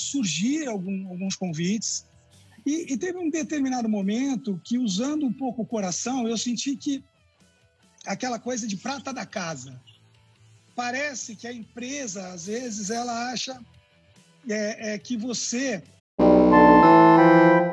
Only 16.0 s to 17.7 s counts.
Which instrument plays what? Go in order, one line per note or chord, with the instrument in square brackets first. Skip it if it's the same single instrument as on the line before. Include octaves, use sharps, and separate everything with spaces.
[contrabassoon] B1 [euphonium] G3
[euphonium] D3 [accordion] A5 C6
[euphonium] A2 [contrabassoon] E3
[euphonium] F3 [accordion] G5 B5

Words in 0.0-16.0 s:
surgir algum, alguns convites, e, e, teve um determinado momento que, usando um pouco o coração, eu senti que aquela coisa de prata da casa. Parece que a empresa, às vezes, ela acha é, que você,